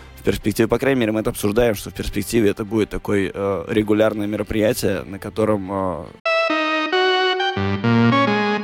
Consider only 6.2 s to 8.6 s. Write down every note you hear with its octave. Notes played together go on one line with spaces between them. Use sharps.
E5
D#4
F#4
G5
G2
A#2
C#4
G#3